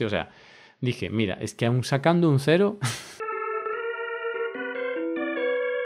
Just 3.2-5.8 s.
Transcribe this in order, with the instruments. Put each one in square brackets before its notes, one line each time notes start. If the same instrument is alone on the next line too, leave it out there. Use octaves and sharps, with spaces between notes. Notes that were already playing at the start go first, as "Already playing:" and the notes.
Already playing: [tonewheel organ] A4
[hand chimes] G4
E5
[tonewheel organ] A4
[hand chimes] G4 [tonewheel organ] A#4
[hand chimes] E5
E5
G4
[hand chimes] C4 [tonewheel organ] B4
[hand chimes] B4 [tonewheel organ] C5
[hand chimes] E4
[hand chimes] C4 [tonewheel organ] D5
[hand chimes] B4 [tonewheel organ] C#5
[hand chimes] B4